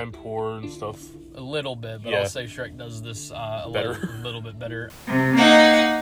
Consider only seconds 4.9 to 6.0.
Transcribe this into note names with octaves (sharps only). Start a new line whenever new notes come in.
C3
A#3 D#4 F#5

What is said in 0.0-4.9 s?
I'm poor, and stuff. A little bit, but Yeah. I'll say Shrek does this uh, a Better. little, little bit better.